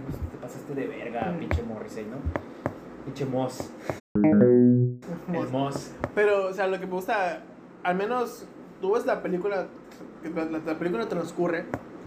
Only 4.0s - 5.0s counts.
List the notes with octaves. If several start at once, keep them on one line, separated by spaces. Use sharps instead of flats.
G#2
D#3
G#2
B2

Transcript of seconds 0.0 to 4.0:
pues te pasaste de verga, Mm. pinche Morrissey, ¿no? Pinche Moss,